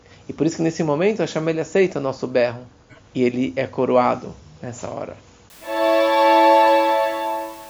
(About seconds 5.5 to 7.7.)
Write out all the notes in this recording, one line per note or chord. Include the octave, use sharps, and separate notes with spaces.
E4 C#5 A5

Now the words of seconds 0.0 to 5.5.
E por isso que nesse momento Hashem ele aceita nosso berro. E ele é coroado nessa hora.